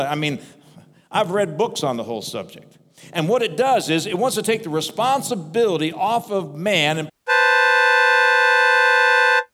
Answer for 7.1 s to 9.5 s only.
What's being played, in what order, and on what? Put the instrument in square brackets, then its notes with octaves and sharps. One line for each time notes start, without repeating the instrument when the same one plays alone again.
[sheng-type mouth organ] B4 C5 A5